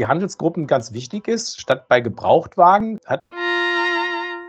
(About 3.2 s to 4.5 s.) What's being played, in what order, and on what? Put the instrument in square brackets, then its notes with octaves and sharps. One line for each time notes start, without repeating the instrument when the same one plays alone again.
[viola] F4 A#5